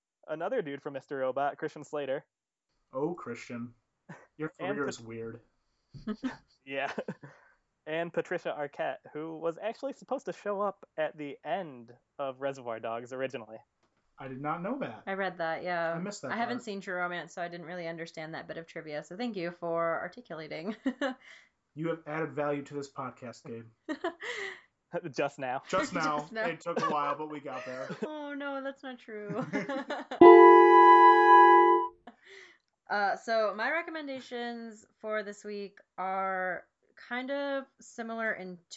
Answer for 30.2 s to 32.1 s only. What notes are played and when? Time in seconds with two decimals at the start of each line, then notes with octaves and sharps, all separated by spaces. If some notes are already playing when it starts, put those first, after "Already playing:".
30.21 F4 G4 A4 G#5 B5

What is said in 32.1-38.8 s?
uh, so my recommendations for this week are kind of similar in